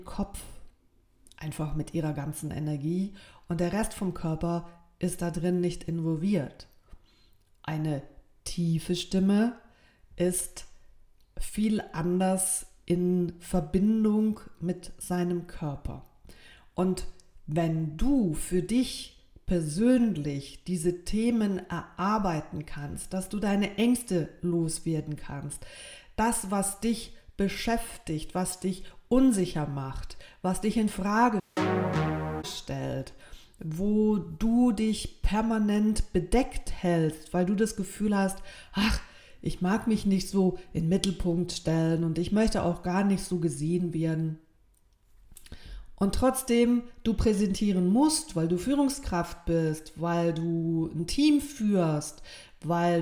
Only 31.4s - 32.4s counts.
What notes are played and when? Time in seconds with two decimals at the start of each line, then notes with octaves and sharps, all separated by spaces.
31.57 G#2 D#3 F#3
31.93 D#2 D#3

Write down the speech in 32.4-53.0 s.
stellt, wo du dich permanent bedeckt hältst, weil du das Gefühl hast, ach, ich mag mich nicht so in Mittelpunkt stellen und ich möchte auch gar nicht so gesehen werden. Und trotzdem du präsentieren musst, weil du Führungskraft bist, weil du ein Team führst, weil